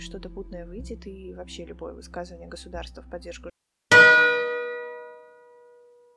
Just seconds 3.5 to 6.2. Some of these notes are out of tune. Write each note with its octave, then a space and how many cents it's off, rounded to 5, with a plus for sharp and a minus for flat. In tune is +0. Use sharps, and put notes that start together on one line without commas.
B4 -35 D#5 +0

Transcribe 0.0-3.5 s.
что-то путное выйдет, и вообще любое высказывание государства в поддержку